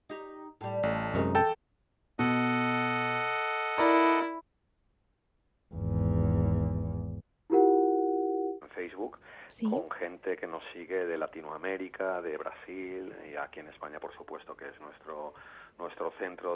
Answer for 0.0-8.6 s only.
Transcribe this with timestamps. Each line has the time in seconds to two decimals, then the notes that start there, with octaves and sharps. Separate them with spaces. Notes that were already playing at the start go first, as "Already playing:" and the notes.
0.09 D#4 G4
0.61 A2 G3
0.83 A1 A3
1.14 F#2 C3 G#3 D#4 A#4 C#5
1.35 E3 A4 G5 A5
2.19 B2 A4 D#5 F#5
3.78 E4 A#4 D5 A#5
5.75 G#1 E2
7.50 E4 F4 G4 A#4 F#5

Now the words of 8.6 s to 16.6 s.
en Facebook con gente que nos sigue de Latinoamérica, de Brasil y aquí en España, por supuesto, que es nuestro nuestro centro